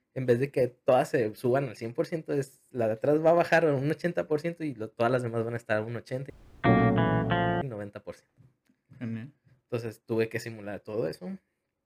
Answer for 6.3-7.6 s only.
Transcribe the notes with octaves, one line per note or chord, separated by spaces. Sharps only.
B1 A#2 F#3 A3 A#3 C#4
E3
F3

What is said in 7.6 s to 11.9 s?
y 90%. Genial. Entonces tuve que simular todo eso.